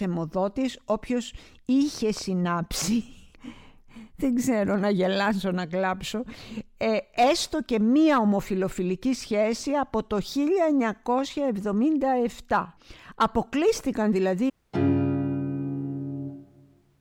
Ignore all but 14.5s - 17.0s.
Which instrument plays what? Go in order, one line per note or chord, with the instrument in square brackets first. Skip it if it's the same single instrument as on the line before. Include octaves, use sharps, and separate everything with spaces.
[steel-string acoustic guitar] G2 C#3 F4